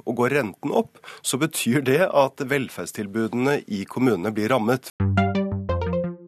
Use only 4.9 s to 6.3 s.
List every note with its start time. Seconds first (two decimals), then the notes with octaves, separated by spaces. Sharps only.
5.00 G2
5.17 G3 F5
5.35 G3 D5
5.52 G2
5.69 F2 C5
5.81 A#4
5.86 F3
5.93 C5
6.04 F3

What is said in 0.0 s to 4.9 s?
Og går renten opp, så betyr det at velferdstilbudene i kommunene blir rammet.